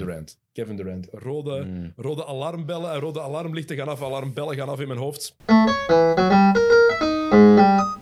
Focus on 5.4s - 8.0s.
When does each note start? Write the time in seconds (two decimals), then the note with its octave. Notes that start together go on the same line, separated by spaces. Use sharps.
5.49 A3
5.67 C#5
5.89 E3
6.17 F#3
6.30 G3
6.55 A#4
6.70 A#4
6.89 E5
7.01 D#4
7.32 G#2
7.57 G3
7.78 D#6